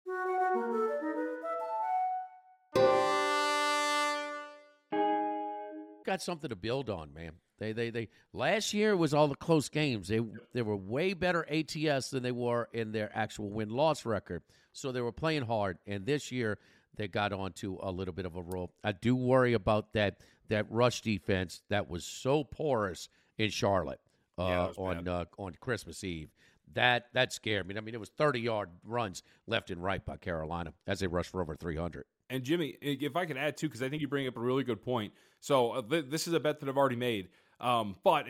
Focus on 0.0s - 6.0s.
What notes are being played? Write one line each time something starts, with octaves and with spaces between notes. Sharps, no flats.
F#4
F#5
F#4
A#3
A4
D5
D#4
B4
E5
A5
F#5
D4 G4 C5
D#4 G#4